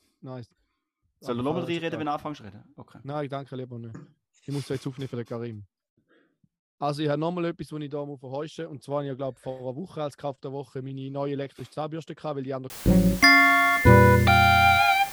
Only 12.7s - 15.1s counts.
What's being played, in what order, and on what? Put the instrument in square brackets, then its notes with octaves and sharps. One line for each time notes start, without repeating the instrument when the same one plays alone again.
[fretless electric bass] A1 F3 F#3
[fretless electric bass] C#4 [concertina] F5 C#6 [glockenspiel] A6 C7
[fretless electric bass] F2 A#2 G3 [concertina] B4
[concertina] F5 [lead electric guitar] G5